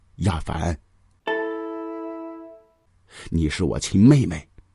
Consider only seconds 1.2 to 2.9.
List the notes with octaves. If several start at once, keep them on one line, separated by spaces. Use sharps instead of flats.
E4 A4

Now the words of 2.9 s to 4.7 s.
你是我亲妹妹，